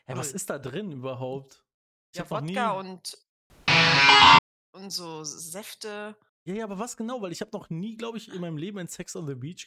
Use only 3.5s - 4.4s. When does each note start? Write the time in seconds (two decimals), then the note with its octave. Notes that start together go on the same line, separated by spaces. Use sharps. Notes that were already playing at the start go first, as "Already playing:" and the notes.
3.69 C#3 E3
3.95 C#3
4.10 G#4
4.22 E2